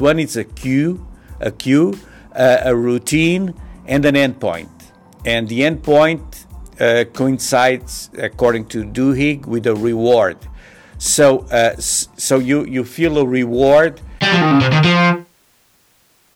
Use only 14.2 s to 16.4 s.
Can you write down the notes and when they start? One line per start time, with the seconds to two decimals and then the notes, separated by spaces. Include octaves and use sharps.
14.23 G3
14.32 F3
14.42 D#3
14.51 C#3
14.61 C3
14.72 D#3
14.84 F3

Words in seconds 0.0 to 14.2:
One is a cue, a cue, uh, a routine, and an endpoint. And the endpoint uh, coincides, according to Duhigg, with a reward. So, uh, so you, you feel a reward